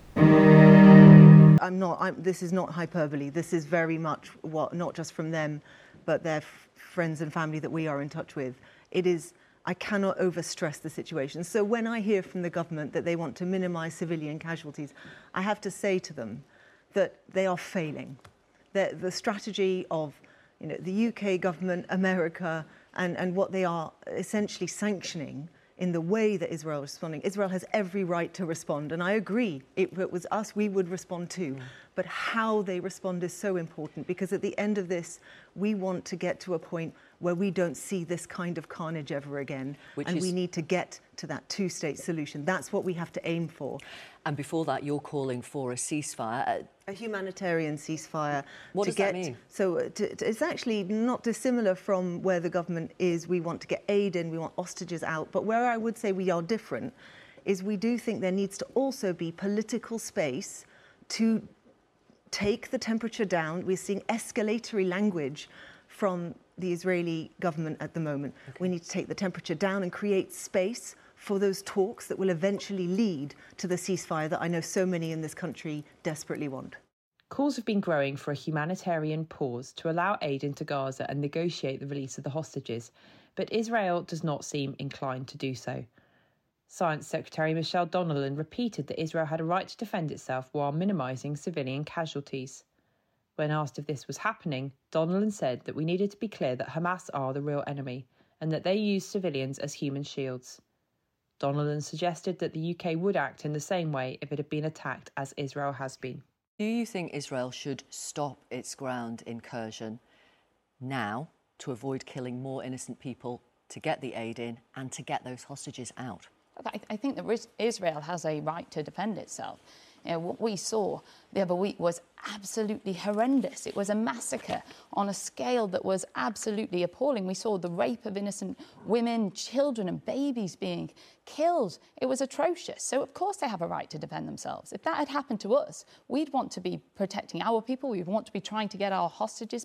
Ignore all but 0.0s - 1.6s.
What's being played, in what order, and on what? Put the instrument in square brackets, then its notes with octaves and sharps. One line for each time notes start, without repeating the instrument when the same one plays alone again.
[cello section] D#3 G3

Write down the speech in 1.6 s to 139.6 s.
I'm not, I'm, this is not hyperbole. This is very much what, not just from them, but their f- friends and family that we are in touch with. It is, I cannot overstress the situation. So when I hear from the government that they want to minimize civilian casualties, I have to say to them that they are failing. The, the strategy of you know, the UK government, America, and, and what they are essentially sanctioning in the way that Israel is responding. Israel has every right to respond, and I agree. If it was us, we would respond too. But how they respond is so important because at the end of this, we want to get to a point where we don't see this kind of carnage ever again, Which and is- we need to get to that two-state solution. That's what we have to aim for. and before that, you're calling for a ceasefire. A humanitarian ceasefire. What to does that mean? So uh, to, to- it's actually not dissimilar from where the government is. We want to get aid in, we want hostages out. But where I would say we are different is we do think there needs to also be political space to take the temperature down. We're seeing escalatory language from the Israeli government at the moment. We need to take the temperature down and create space for those talks that will eventually lead to the ceasefire that I know so many in this country desperately want. Calls have been growing for a humanitarian pause to allow aid into Gaza and negotiate the release of the hostages, but Israel does not seem inclined to do so. Science Secretary Michelle Donelan repeated that Israel had a right to defend itself while minimising civilian casualties. When asked if this was happening, Donelan said that we needed to be clear that Hamas are the real enemy and that they use civilians as human shields. Donelan suggested that the UK would act in the same way if it had been attacked as Israel has been. do you think Israel should stop its ground incursion now to avoid killing more innocent people, to get the aid in, and to get those hostages out? Look, I, I think that Israel has a right to defend itself. You know, what we saw the other week was absolutely horrendous. It was a massacre on a scale that was absolutely appalling. We saw the rape of innocent women, children, and babies being killed. It was atrocious. So, of course, they have a right to defend themselves. If that had happened to us, we'd want to be protecting our people, we'd want to be trying to get our hostages